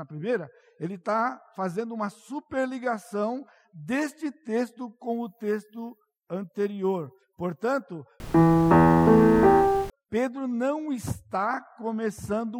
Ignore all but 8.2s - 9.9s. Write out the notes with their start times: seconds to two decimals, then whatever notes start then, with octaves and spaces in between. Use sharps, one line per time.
8.34 E3
8.71 E2
9.07 A3
9.43 G4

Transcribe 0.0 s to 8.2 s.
primeira, ele está fazendo uma superligação deste texto com o texto anterior. Portanto,